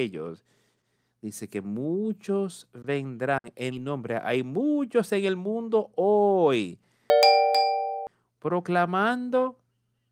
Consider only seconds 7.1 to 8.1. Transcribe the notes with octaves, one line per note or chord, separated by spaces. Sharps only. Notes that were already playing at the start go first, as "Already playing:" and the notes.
Already playing: A#4 D5 F#5
G5
G5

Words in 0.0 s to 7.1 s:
ellos. Dice que muchos vendrán en mi nombre. Hay muchos en el mundo hoy